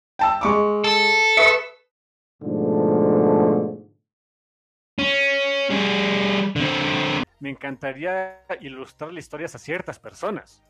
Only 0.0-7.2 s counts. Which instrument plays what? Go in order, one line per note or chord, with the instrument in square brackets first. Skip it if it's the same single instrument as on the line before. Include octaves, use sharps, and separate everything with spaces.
[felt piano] G5 A5 E6
G#3 C#6 D6
[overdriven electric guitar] A4
[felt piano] B4 D#6 [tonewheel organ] E5 C#6
[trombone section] G#2 B2 D3 F3 A3
[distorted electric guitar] C#4
G3 G#4
D3 C4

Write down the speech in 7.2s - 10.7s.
me encantaría ilustrarle historias a ciertas personas.